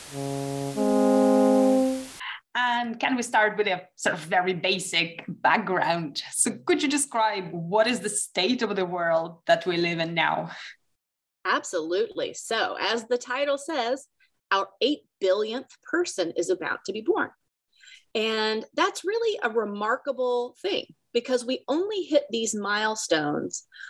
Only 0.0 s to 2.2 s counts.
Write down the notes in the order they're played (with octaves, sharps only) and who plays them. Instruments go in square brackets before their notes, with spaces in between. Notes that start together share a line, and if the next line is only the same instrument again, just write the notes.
[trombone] C#3
[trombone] G#3 [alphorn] C4